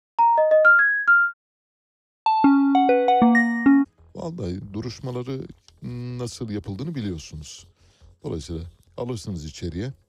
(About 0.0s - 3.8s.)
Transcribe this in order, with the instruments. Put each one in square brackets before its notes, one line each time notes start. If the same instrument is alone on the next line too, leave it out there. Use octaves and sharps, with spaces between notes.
[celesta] A#5
D#5
D#5
F6
G#6
F6
[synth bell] A5
C#4
F#5
B4
F#5
A#3
A#6
C#4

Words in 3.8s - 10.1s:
Vallahi duruşmaları nasıl yapıldığını biliyorsunuz. Dolayısıyla alırsınız içeriye